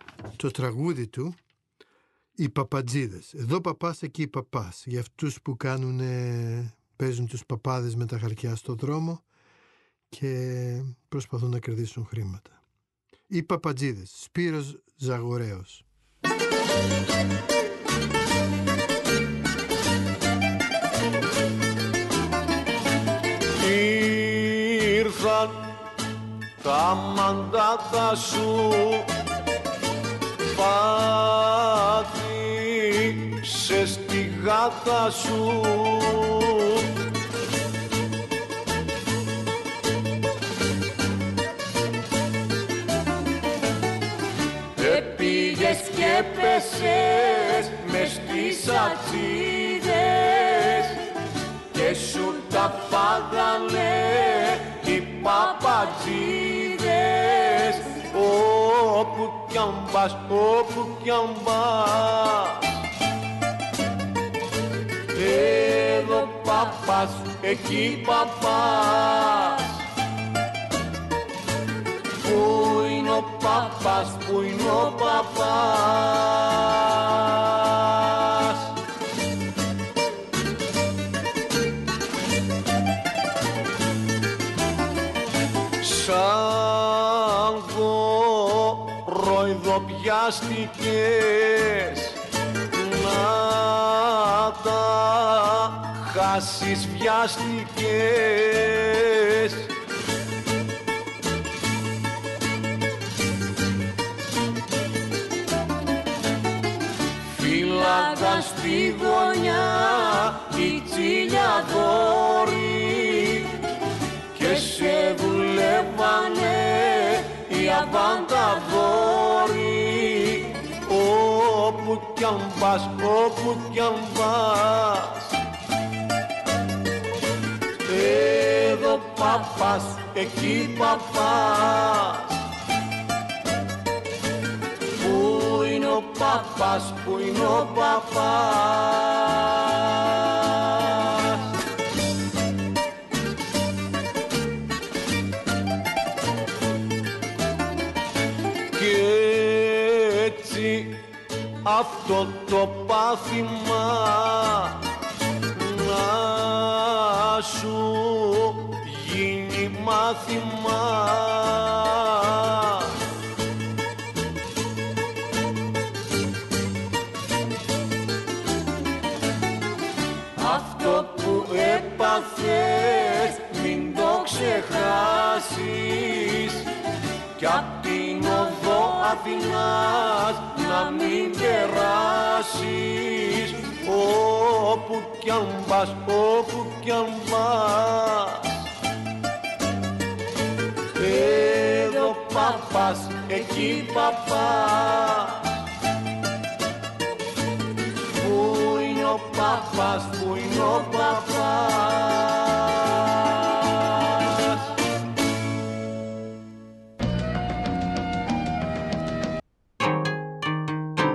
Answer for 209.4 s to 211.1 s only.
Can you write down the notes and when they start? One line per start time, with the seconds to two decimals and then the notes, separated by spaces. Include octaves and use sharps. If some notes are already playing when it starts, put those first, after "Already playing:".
209.80 D#3 F#3 G3 C4 G#4 C#5
210.05 G#4 G#5
210.42 D#3 D5
210.68 D#3
210.97 B2 D3 G3 C4 D#4 E4